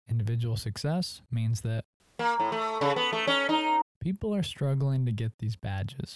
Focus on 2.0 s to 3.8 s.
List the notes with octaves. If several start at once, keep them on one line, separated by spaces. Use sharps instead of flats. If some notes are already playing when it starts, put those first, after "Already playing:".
A#3
A2
A3
C#3
B3
A3
C#4
D#4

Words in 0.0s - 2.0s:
individual success means that